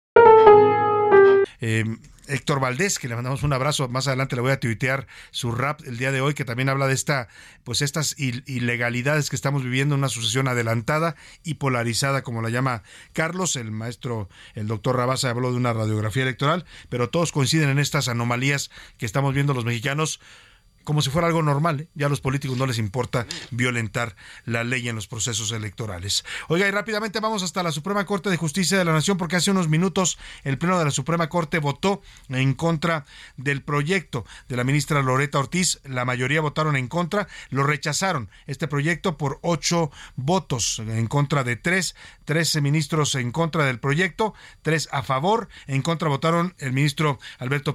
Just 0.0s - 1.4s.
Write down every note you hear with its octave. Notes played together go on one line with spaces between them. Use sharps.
A#4
A4
G#4
G4